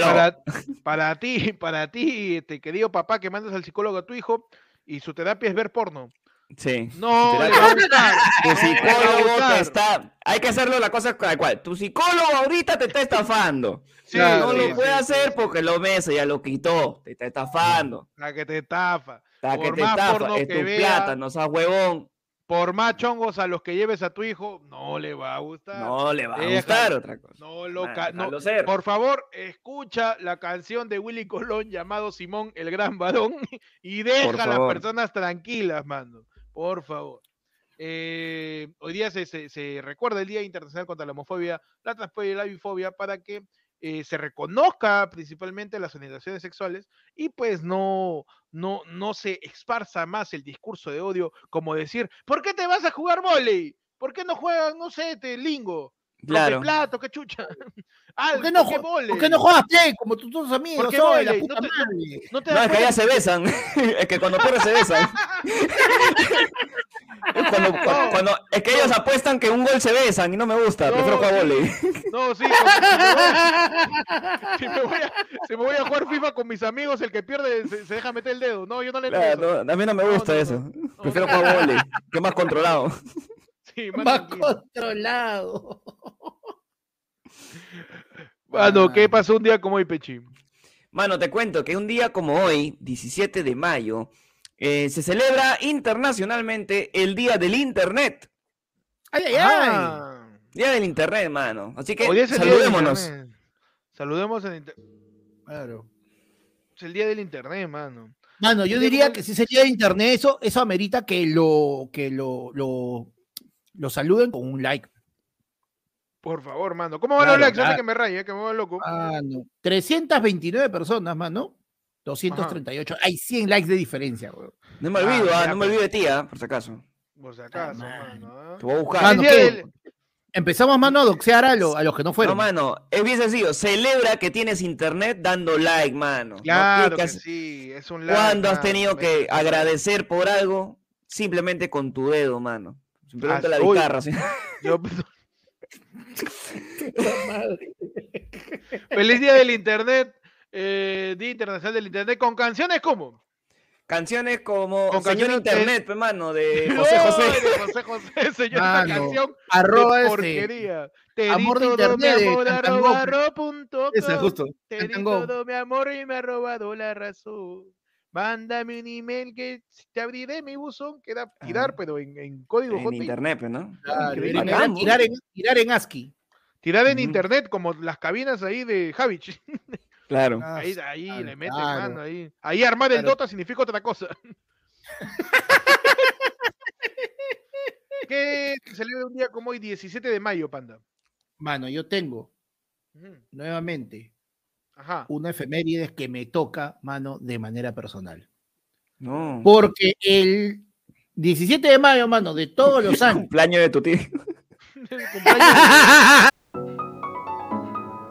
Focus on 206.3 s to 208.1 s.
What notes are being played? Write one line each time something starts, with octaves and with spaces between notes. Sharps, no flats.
C#3 F#3 B3 E6
D#6
C#6
B5
A5
G#5
A2 G#3 C#4 E4 B5
D#6